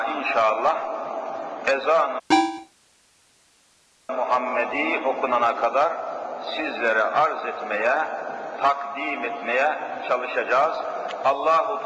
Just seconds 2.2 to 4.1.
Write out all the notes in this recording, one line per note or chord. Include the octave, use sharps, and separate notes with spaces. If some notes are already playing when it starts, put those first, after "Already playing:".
D#4 E4 G5